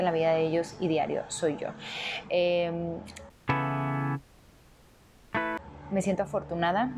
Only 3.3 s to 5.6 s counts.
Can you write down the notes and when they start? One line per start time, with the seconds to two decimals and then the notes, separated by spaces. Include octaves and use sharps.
3.49 C#3 E3 B3 E4 A4
5.35 A3 E4 B4